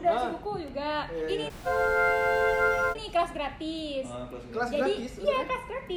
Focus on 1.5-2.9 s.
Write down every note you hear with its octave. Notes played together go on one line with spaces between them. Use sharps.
A4 C5 F5